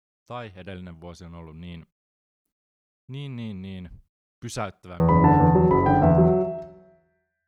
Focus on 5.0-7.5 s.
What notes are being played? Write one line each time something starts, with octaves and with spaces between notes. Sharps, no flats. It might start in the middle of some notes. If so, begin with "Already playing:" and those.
Already playing: E2
F#1 B5
D3 A5
E2
F#3
F#1 B5
D3 G5
E2 E5
F#3